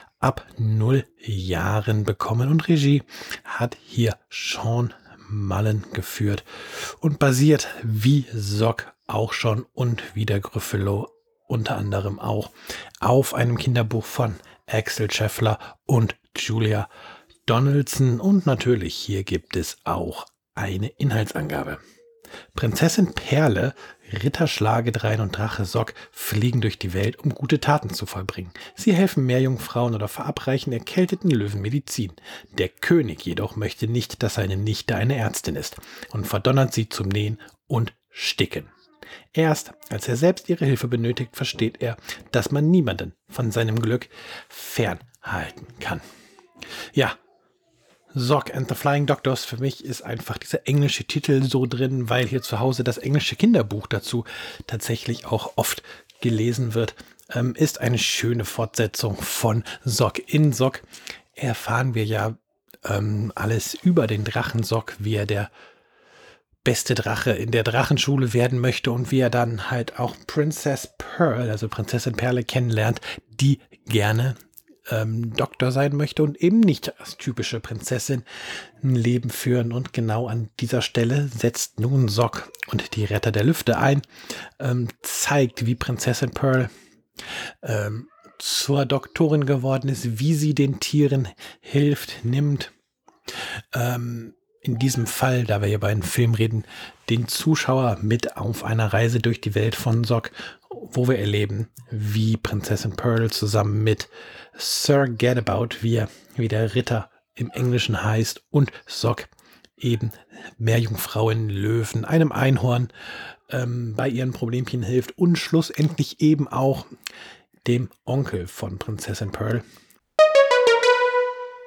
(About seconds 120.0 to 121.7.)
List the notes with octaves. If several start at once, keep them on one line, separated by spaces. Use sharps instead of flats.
D#5
C#5
B4
A#4
B4